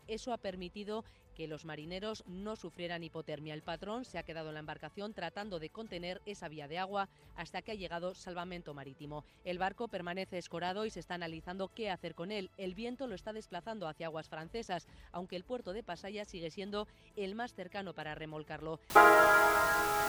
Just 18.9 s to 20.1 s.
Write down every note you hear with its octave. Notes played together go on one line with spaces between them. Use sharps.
G#3 E4 A#4 F5